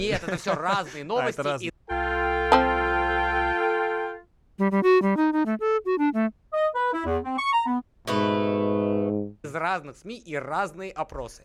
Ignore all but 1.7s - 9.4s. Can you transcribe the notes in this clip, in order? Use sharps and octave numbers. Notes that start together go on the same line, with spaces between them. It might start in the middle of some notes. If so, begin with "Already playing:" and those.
C2 F4 A4 G5
F3 C4 C5
G3
G3
F#4
G3
D#4
D#4
A3
A4
F#4
D4
A3
D#5
B4
E4
E2
C4
C#6
A#5
B3
G#2 B2 A3 B4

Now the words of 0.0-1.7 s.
Нет, это все разные новости разные.